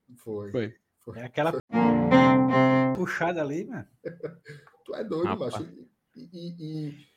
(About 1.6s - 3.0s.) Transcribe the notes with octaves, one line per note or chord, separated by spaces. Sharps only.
F2 A#2 D3 G3 A#3
C3 C4
C3 C4